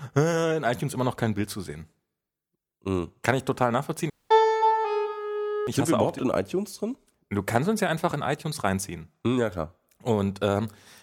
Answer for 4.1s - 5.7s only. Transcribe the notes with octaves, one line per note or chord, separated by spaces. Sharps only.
A4
A4
G#4
G#4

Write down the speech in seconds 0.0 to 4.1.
Äh, in iTunes immer noch kein Bild zu sehen. Mhm. Kann ich total nachvollziehen.